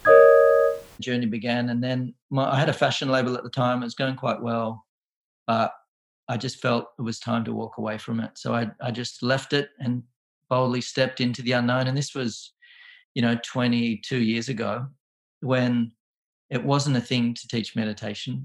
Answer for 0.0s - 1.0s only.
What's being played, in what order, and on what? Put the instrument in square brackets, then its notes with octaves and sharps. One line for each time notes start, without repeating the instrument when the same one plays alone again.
[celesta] A#4 C#5 D#5 D#6 G#6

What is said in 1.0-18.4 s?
journey began. And then my, i had a fashion label at the time. It was going quite well but i just felt it was time to walk away from it. So i, I just left it and boldly stepped into the unknown. And this was you know 22 years ago when it wasn't a thing to teach meditation.